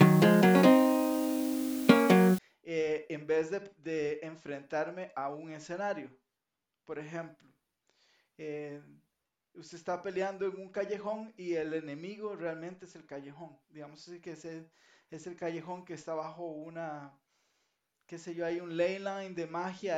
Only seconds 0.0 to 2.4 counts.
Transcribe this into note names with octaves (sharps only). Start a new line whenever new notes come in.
D#3 F#3
F3 G#3
F#3 A#3
C#4
C4 D#4
A#3 C#4
F#3 A#3